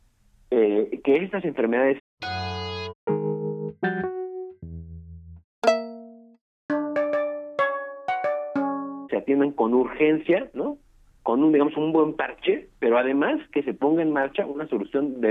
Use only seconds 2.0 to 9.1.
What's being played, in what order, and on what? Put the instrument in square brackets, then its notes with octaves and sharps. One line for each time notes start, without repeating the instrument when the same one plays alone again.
[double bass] F#2 [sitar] A2 [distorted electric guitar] G#4 [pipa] F#5
[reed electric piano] D#3 G#3 G#4 A#4
F3 G3 F#4 F#5 G6 A6
F#4
E2
[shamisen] A#3 E5
[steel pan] D4
D5
D5
C#5
F#5
D5
C#4